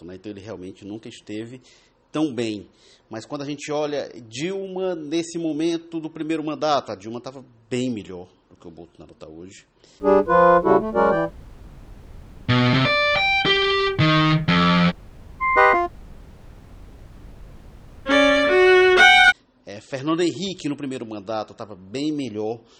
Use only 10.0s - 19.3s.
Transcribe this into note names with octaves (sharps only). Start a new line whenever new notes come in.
G3 D4 G#4
F3 F4 B4
C#3 G3 E4 F#4 A4
A3
F#3 G#3 C#4 F#4 A#4 D5
E3 D5 G5
B2
C3
D5
G5
G4
D#3
F2
C6
G4 B4 D#5
F4
C#4 D5
F#4
F#5 G5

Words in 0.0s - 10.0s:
Né? Então ele realmente nunca esteve tão bem. Mas quando a gente olha Dilma nesse momento do primeiro mandato, a Dilma estava bem melhor do que o Bolsonaro está hoje.